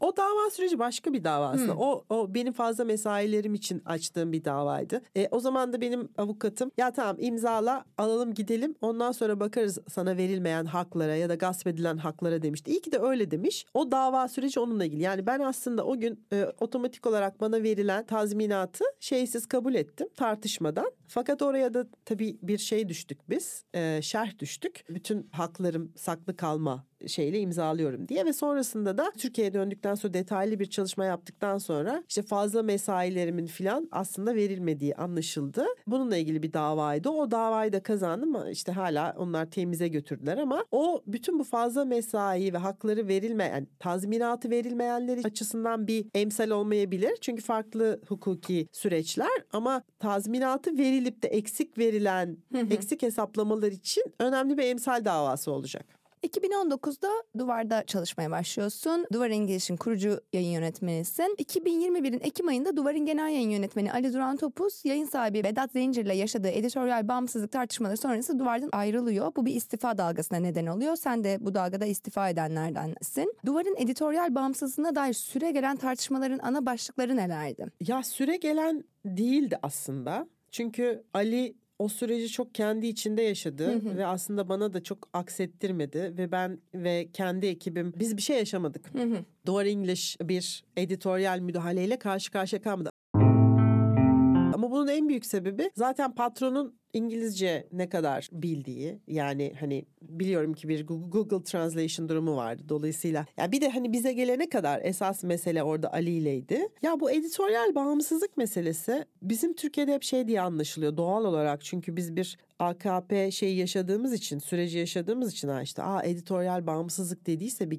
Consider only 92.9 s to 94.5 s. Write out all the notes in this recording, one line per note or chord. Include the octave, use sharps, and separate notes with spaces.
G#2
A2 C3
A3
F2 C3
F3